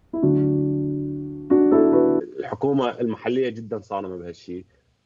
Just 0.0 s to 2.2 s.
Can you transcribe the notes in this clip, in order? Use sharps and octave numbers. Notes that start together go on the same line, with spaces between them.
E4
D2 D3 F#3 D4 F#4
D4 F#4
E4 A4
F#4 B4